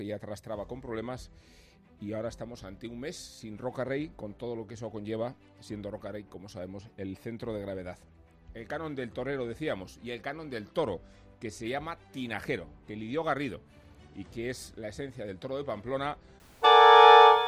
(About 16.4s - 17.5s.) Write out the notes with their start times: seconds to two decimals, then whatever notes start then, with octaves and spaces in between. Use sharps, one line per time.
16.63 A4 A#4 D5 F#5 G#5